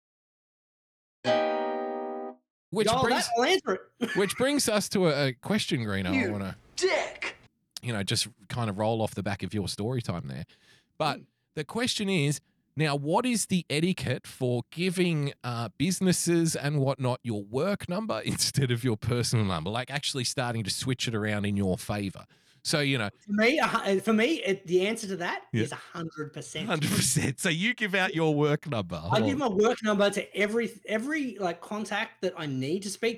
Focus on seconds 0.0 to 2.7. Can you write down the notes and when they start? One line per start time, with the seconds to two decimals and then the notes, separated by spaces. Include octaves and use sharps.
1.24 A#3 B3 D#4 G4 C#5 G#5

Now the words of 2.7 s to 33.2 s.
Which Dial brings I'll answer it. which brings us to a, a question, Greeno. I want to dick. you know, just kind of roll off the back of your story time there. But the question is now, what is the etiquette for giving uh, businesses and whatnot your work number instead of your personal number? Like actually starting to switch it around in your favor. So, you know, For me, for me, it, the answer to that Yeah. is a hundred percent. 100%. So you give out your work number. I give my work number to every every like contact that I need to speak